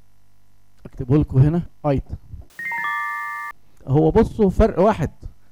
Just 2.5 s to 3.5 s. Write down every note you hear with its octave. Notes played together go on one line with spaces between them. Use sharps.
A#6
C7
A#5
A6
D6